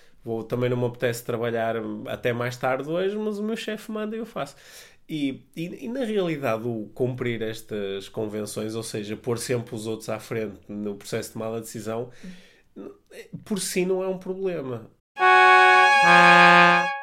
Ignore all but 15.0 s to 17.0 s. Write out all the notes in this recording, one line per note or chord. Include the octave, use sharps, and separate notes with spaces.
F#4 C#5 G#5
F3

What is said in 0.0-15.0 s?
Vou, também não me apetece trabalhar até mais tarde hoje, mas o meu chefe manda e eu faço. E, e, e, na realidade, o cumprir estas convenções, ou seja, pôr sempre os outros à frente no processo de de decisão, por si não é um problema.